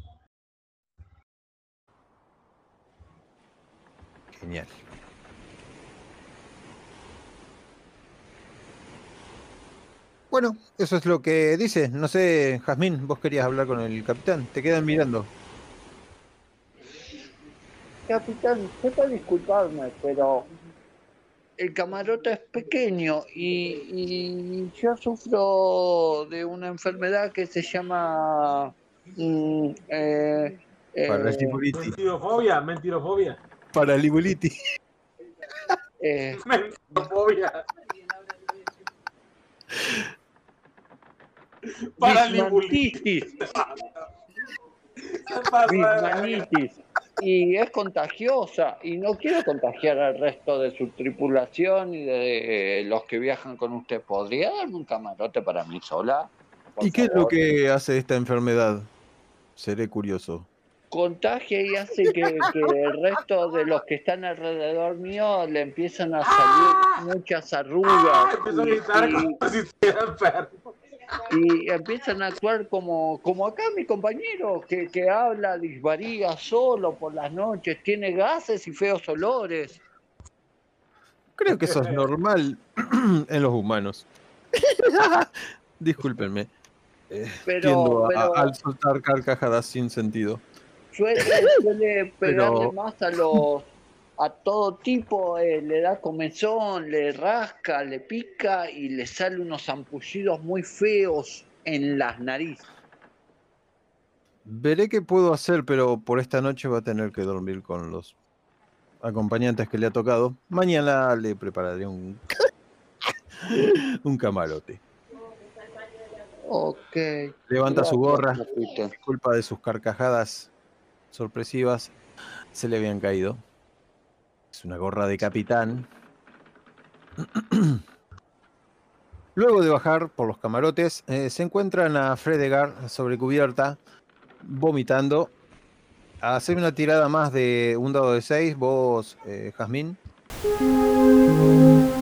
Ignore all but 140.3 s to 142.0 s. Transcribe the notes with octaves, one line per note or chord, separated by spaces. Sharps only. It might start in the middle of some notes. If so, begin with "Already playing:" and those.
G#4
C4
G#4
C5
C5
D#3
D#3
C4
C4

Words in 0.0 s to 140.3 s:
Genial. Bueno, eso es lo que dice. No sé, Jazmín, vos querías hablar con el capitán. Te quedan mirando. Capitán, sepa disculparme, pero el camarote es pequeño y, y yo sufro de una enfermedad que se llama mm, eh, eh. Mentirofobia, mentirofobia. Paralibuliti. eh, Mentirofobia. Bismanitis, ¿Qué pasa? bismanitis. y es contagiosa y no quiero contagiar al resto de su tripulación y de los que viajan con usted. ¿Podría darme un camarote para mí sola? ¿Y qué es lo que hace esta enfermedad? Seré curioso. contagia y hace que, que el resto de los que están alrededor mío le empiezan a salir muchas Ah, arrugas empiezo a gritar y, como si estuviera enfermo. Y- empiezan a actuar como, como acá mi compañero que, que habla, disvaría solo por las noches, tiene gases y feos olores. Creo que eso es normal en los humanos. Discúlpenme. Eh, Pero, a- al soltar carcajadas sin sentido. suele, suele pegarle Pero- más a los a todo tipo, eh, le da comezón, le rasca, le pica y le sale unos ampullidos muy feos en las narices. Veré qué puedo hacer, pero por esta noche va a tener que dormir con los acompañantes que le ha tocado. Mañana le prepararé un, Un camarote. Ok. Levanta su gorra. Papito. Culpa de sus carcajadas sorpresivas, se le habían caído. Es una gorra de capitán. Luego de bajar por los camarotes, eh, se encuentran a Fredegar sobre cubierta, vomitando. Hacer una tirada más de un dado de 6, vos, eh, Jazmín.